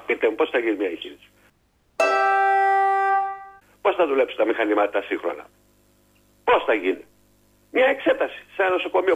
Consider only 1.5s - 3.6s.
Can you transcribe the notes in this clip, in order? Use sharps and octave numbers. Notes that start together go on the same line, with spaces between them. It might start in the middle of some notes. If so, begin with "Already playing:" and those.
G4 E5